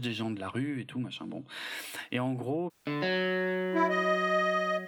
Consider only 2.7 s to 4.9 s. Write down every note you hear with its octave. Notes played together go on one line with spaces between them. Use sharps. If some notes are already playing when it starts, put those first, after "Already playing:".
D3
F#3
E4
D#5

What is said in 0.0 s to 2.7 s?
des gens de la rue et tout, machin bon. Et en gros,